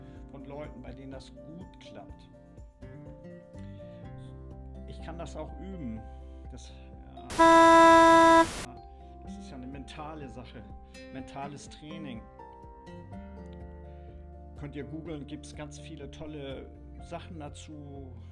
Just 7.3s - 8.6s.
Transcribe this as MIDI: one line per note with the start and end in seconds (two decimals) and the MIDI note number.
7.39 8.41 64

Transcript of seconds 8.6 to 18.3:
das ist ja eine mentale Sache, mentales Training. Könnt ihr googeln, gibt es ganz viele tolle Sachen dazu,